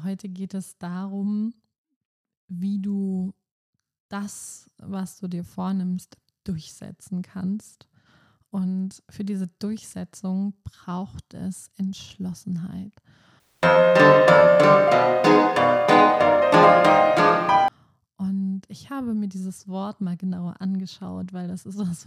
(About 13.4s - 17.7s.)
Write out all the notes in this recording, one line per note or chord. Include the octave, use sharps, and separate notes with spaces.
F2 C5 D#5
D3 G3 C5 D#5
F2 D5
D3 G3 D5
F5
B2 C5 D#5
G#3 B3 D#4 G#4
B2 D5 F5
G#3 B3 D#4 G#4 D#5 G5
G#2 D5 F5
C5 D#5
F3 G#3 D4 G5
D5 F5
G#2 D#5 G5
F3 G#3 D4
G5 B5